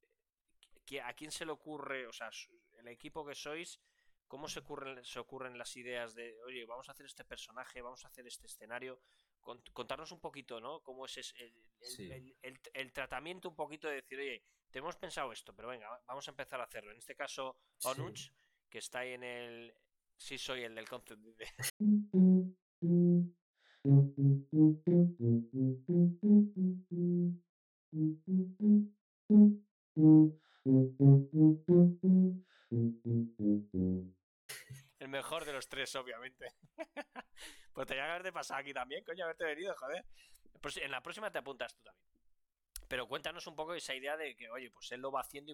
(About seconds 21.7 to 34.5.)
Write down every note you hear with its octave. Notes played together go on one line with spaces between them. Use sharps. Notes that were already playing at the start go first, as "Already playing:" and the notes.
G#3
F#3
F3
C#3
C#3
D#3
F3
A#2
C3
F3
G#3
F#3
F3
D#3
F#3
G#3
G#3
D#3
C3
C#3
D#3
F3
F#3
A#2
A#2
G#2
F#2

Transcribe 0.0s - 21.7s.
¿qui- ¿A quién se le ocurre, o sea, el equipo que sois, cómo se ocurren, se ocurren las ideas de, oye, vamos a hacer este personaje, vamos a hacer este escenario? Cont- contarnos un poquito, ¿no? Cómo es ese- el, el- Sí. el- el- el tratamiento un poquito de decir, oye, te hemos pensado esto, pero venga, vamos a empezar a hacerlo. En este caso, Sí. Onuch, que está ahí en el. Sí, soy el del concept.